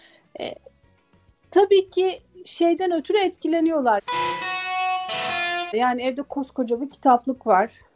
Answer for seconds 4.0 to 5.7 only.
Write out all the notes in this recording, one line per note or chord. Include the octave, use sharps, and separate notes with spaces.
F3 B4
F#4
A3 B3
F4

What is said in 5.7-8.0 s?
Yani evde koskoca bir kitaplık var.